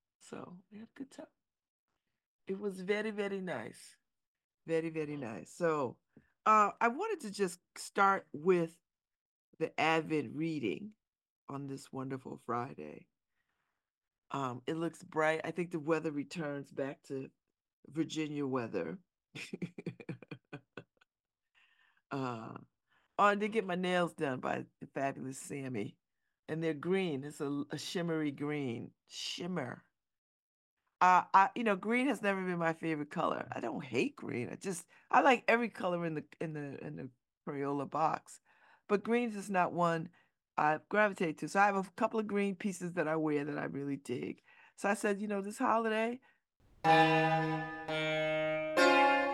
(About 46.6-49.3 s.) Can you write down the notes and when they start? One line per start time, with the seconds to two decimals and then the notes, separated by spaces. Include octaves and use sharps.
46.84 D#3 B3
47.88 D#3
48.77 C#4 F4 C5